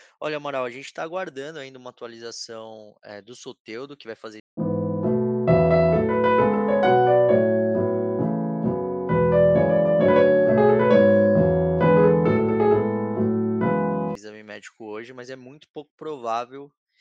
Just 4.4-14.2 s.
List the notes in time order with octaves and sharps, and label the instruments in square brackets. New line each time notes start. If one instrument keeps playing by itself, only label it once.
[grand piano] G#2 E3 B3
B2 A3
E2 C#3 F#3 B3 E5
E5
A2 F#3 A3 A4
B4
B4
C#3 G#3 B3 A4
A4
C#5
B2 F#3 B3 F#5
D5
A2 F#3 A3 C#5
A2 F#3 B3
C#3 E3 A3
F#2 C#3 F#3 B3
E2 B2 G#3 B3 B4
D5
F#2 C#3 E3 G#3 C#5
D5
D5
F#2 D3 F#3 A3 C#5
B4
C#5
B2 A3
G#4
A4
B4
G#2 F#3 B3 C#5
E2 C#3 F#3
E2 D3 G#3 B3 B4
G#4
A4
A2 F#3 A3 A4
A4
A4
G#4
A2 G#3 B3 A4
A2 F#3 A3
F#2 C#3 E3 G#3 B3 B4